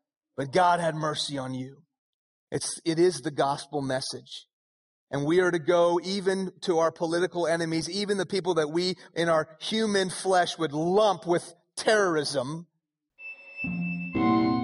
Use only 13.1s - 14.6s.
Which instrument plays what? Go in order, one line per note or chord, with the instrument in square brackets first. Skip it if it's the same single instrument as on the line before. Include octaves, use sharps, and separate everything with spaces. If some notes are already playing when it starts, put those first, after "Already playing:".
[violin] E7
[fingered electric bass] F3 C4
[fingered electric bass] F1 A#2 A#3 [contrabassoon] C2 [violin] F#5 C6